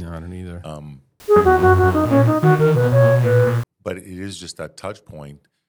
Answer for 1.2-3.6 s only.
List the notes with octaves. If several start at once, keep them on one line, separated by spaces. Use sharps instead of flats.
G#4
F#2
E2 F#4
F#2 F#4
F#2 F#4
D#4
A#2
C#4
D#4
D#3 F#4
D#3 A#4
B2 B4
B2 C#5
A#2
B2
A#2 B4
A#2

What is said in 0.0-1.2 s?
No, I don't either. Um,